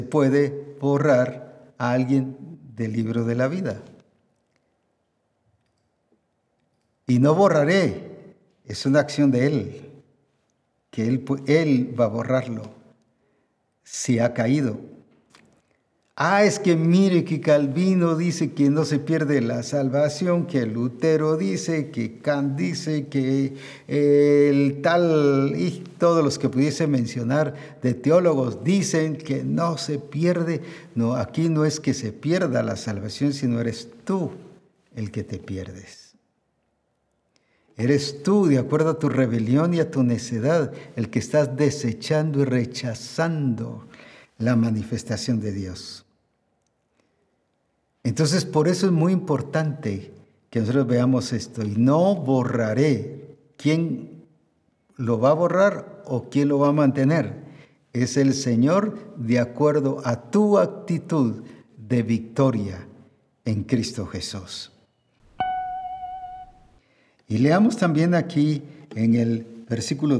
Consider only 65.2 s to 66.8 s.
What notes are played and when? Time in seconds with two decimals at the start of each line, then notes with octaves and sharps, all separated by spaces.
65.40 F#5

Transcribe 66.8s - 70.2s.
Y leamos también aquí en el versículo